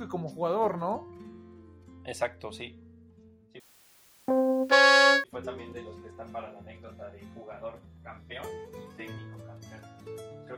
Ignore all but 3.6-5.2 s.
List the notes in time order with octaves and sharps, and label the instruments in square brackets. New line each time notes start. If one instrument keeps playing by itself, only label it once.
[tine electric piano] C4 C5
[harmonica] C#4 [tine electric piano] C5 [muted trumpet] C#5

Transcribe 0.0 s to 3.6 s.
y como jugador, ¿no? Exacto, sí. Sí,